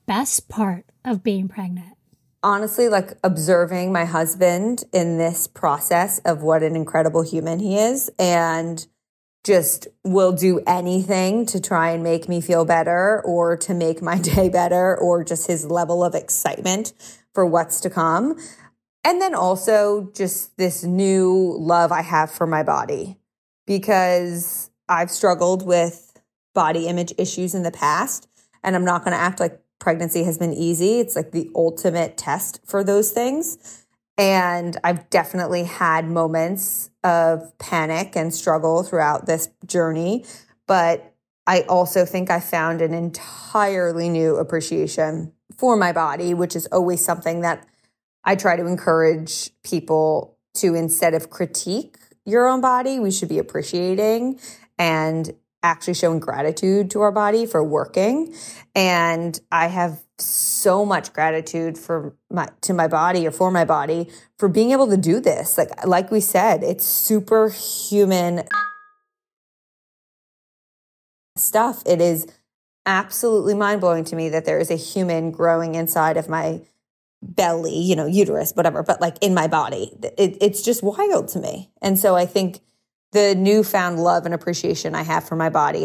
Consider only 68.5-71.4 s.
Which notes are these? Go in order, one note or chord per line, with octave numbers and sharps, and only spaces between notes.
D#6 G#6